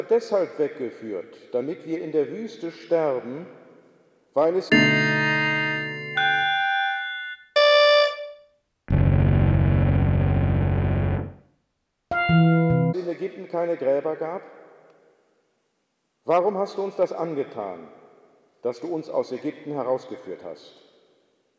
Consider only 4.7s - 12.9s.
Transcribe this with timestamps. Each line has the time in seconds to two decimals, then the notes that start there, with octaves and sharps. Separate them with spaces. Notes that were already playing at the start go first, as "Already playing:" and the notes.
4.72 B2 D3 A3 D#4 A6 C7 F7
6.17 G5 F#6
7.56 D5
8.90 F#1 D#2
12.11 F5
12.29 E3
12.70 C3